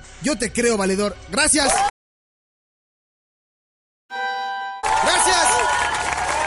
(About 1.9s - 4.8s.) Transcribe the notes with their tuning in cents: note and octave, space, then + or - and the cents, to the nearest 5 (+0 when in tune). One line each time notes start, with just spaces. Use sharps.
B4 +5 G5 +0